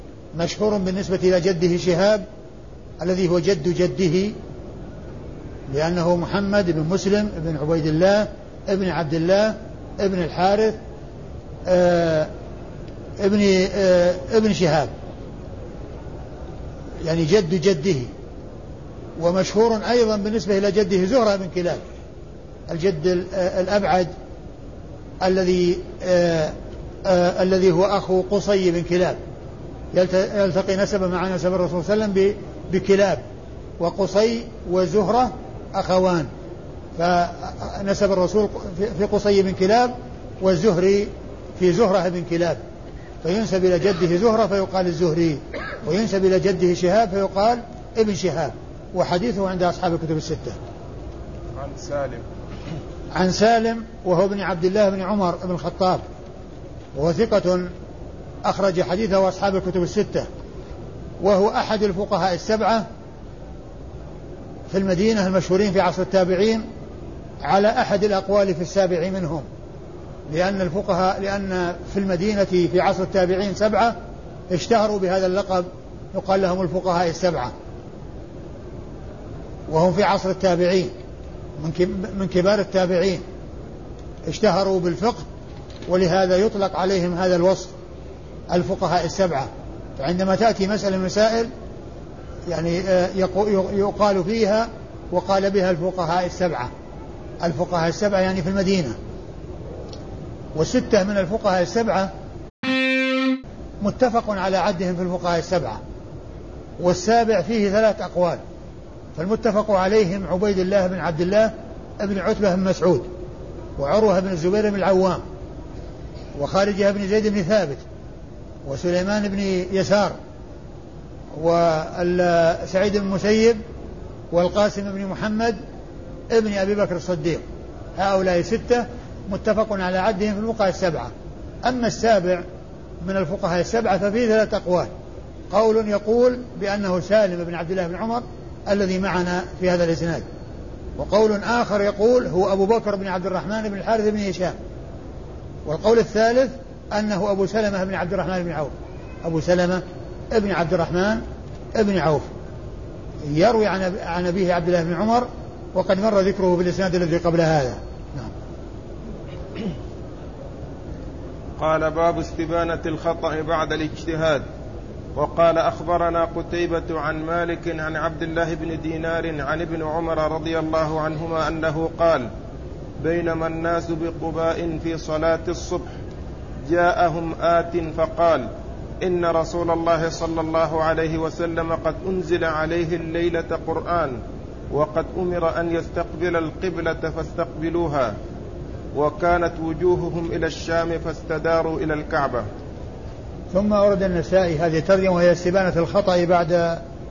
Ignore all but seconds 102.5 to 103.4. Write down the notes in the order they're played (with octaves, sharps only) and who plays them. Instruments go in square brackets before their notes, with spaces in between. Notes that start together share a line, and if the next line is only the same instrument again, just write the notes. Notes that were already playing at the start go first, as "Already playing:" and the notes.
[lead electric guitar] C4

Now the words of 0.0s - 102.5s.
مشهور بالنسبة إلى جده شهاب الذي هو جد جده لأنه محمد بن مسلم بن عبيد الله ابن عبد الله ابن الحارث آه ابن آه ابن شهاب. يعني جد جده. ومشهور أيضا بالنسبة إلى جده زهرة بن كلاب الجد آه، الأبعد الذي آه آه الذي هو أخو قصي بن كلاب. يلتقي نسبه مع نسب الرسول صلى الله عليه وسلم بكلاب. وقصي وزهرة أخوان. فنسب الرسول في قصي بن كلاب والزهري في زهرة بن كلاب. فينسب إلى جده زهرة فيقال الزهري. وينسب إلى جده شهاب فيقال ابن شهاب. وحديثه عند أصحاب الكتب الستة. عن سالم. عن سالم وهو ابن عبد الله بن عمر بن الخطاب. وهو ثقة أخرج حديثه أصحاب الكتب الستة. وهو أحد الفقهاء السبعة في المدينة المشهورين في عصر التابعين على أحد الأقوال في السابع منهم. لأن الفقهاء لأن في المدينة في عصر التابعين سبعة اشتهروا بهذا اللقب يقال لهم الفقهاء السبعة. وهم في عصر التابعين من كبار التابعين. اشتهروا بالفقه ولهذا يطلق عليهم هذا الوصف الفقهاء السبعة. فعندما تأتي مسألة مسائل يعني آه، يقال فيها وقال بها الفقهاء السبعة. الفقهاء السبعة يعني في المدينة. وستة من الفقهاء السبعة